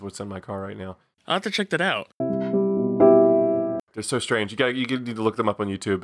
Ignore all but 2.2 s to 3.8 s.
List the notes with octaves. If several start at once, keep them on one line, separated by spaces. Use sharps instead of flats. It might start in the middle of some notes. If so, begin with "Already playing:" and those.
Already playing: C3 E4
G3
G3
B2
B2 E4 G4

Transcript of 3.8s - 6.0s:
They're so strange. You got you need to look them up on YouTube.